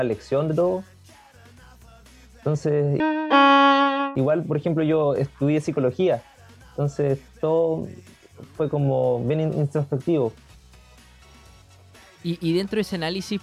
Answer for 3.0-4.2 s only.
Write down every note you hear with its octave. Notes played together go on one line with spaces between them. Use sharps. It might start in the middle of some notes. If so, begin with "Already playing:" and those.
Already playing: D#4
C#4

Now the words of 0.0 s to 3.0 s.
lección de todo? Entonces,